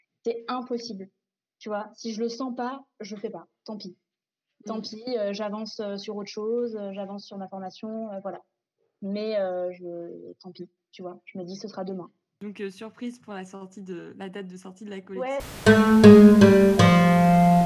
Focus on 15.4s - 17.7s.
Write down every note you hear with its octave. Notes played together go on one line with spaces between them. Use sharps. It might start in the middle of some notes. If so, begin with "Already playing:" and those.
A3
G#3
G3
F3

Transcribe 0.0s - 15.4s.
C'est impossible. Tu vois, si je le sens pas, je fais pas. Tant pis. Tant mm. pis, euh, j'avance sur autre chose, j'avance sur ma formation, voilà. Mais je, tant pis, tu vois. Je me dis, ce sera demain. Donc, euh, surprise pour la sortie de la date de sortie de la collection.